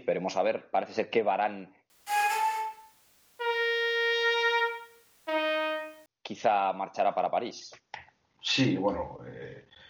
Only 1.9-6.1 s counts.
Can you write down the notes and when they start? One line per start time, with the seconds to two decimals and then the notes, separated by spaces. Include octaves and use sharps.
2.08 G#5
2.30 A5
3.41 A#4
5.28 D#4